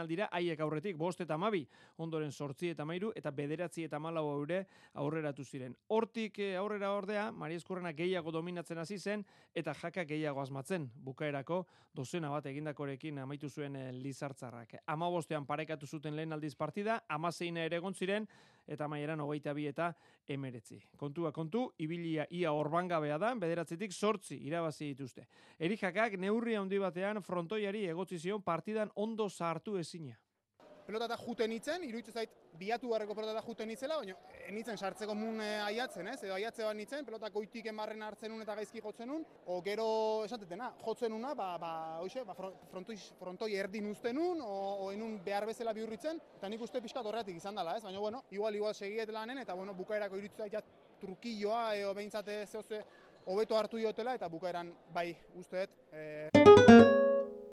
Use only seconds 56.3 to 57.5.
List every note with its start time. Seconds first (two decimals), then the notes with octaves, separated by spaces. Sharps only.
56.34 D4
56.46 G#4
56.57 B4
56.68 A#3
56.79 C#5